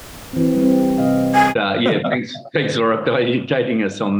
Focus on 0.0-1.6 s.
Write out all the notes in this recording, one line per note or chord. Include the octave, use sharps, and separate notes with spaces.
E3 C4
G3 C4
C3 D#5 F5
G#5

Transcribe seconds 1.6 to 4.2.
uh, yeah, thanks, thanks for updating us on